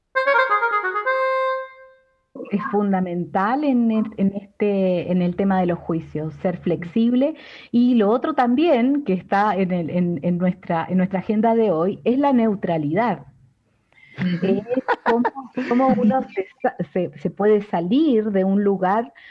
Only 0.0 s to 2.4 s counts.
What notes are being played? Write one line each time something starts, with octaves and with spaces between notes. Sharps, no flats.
C5
C#5
A#4
C5
G#4
A#4
G#4
F#4
G#4
C5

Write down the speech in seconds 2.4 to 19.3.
es fundamental en, en, este, en el tema de los juicios, ser flexible. Y lo otro también que está en, el, en, en nuestra, en nuestra agenda de hoy es la neutralidad. Es cómo, uno se, se, puede salir de un lugar,